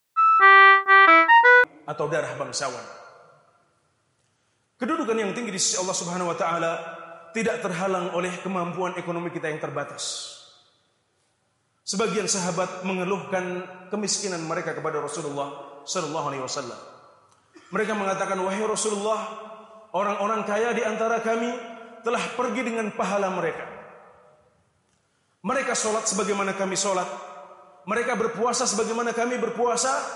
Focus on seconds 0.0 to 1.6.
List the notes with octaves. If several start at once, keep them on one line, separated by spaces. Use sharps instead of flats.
E6
G4
G4
E4
A#5
B4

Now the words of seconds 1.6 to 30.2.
atau darah bangsawan. Kedudukan yang tinggi di sisi Allah Subhanahu wa taala tidak terhalang oleh kemampuan ekonomi kita yang terbatas. Sebagian sahabat mengeluhkan kemiskinan mereka kepada Rasulullah sallallahu alaihi wasallam. Mereka mengatakan, "Wahai Rasulullah, orang-orang kaya di antara kami telah pergi dengan pahala mereka. Mereka sholat sebagaimana kami sholat, mereka berpuasa sebagaimana kami berpuasa,